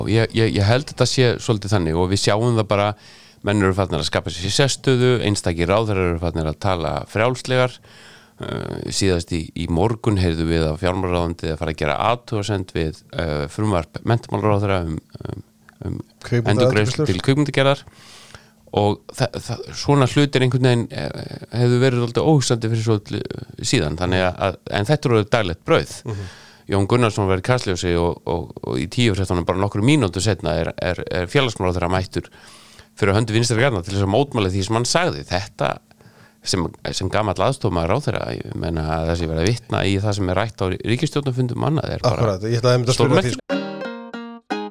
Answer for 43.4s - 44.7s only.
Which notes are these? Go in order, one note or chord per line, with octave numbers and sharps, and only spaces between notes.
D#3 G3 A3 C#4 C#5
A#3 C5
A#3
G#3 D#4 G#4 G#5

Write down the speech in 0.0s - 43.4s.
ég, ég, ég held að þetta sé svolítið þannig og við sjáum það bara menn eru fannir að skapa sér sérstöðu einstakir ráðar eru fannir að tala frjálslegar. Uh, síðast í, í morgun heyrðu við að fjármálaráðandi að fara að gera aðtúasend við uh, frumvarp mentamálráðara um, um, um endurgreifslu til kvikmyndagerðar. Og svona hlutir einhvern veginn eh, hefðu verið alltaf óhugsandi fyrir svo síðan. Þannig að, en þetta eru daglegt brauð. Jón Gunnarsson verið kastljósi og, og, og í tíu fréttunum bara nokkru mínútu setna er, er, er félagsmála þeirra mættur fyrir að höndu vinstri græna til þess að mótmála því sem hann sagði þetta sem, sem gamall aðstofmaður á þeirra ég menna að þessi verið að vitna í það sem er rætt á ríkistjórnarfundum annað er bara að að stórmerkilegt.